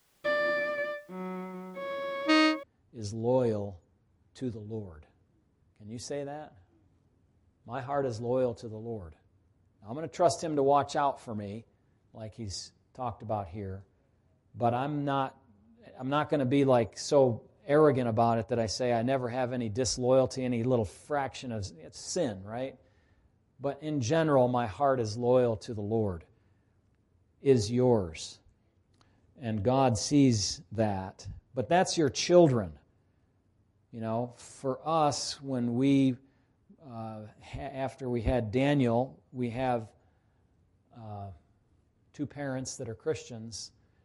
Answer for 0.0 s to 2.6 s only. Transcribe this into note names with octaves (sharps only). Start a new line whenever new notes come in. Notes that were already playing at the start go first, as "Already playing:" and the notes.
D5
F#3
C#5
D#4